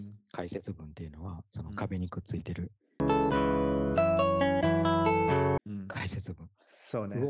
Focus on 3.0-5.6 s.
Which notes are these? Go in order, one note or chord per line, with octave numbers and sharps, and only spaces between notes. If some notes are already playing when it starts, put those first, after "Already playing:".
Already playing: C#2 C#3 E3
A4
C#2 C#3 E3 B4
F#2 E3 E5
C#5
C#4
F#2 E3 E4
E4
A4
F#2 C#3 F#3